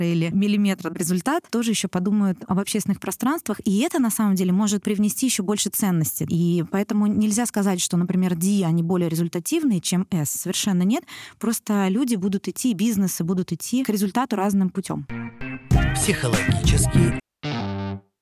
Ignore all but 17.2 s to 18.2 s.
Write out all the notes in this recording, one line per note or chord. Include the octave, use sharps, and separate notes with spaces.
D3
A#2
G2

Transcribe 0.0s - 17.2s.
или миллиметра результат, тоже еще подумают об общественных пространствах, и это на самом деле может привнести еще больше ценности. И поэтому нельзя сказать, что, например, D, они более результативные, чем S. Совершенно нет. Просто люди будут идти, бизнесы будут идти к результату разным путем. Психологический